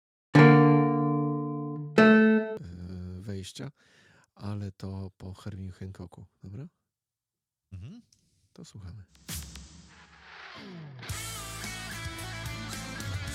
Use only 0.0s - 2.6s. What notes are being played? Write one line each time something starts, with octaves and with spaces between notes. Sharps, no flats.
D3 A#3
A3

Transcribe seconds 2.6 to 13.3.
wejścia, ale to po Hermie Hancocku, dobra? Mhm. To słuchamy.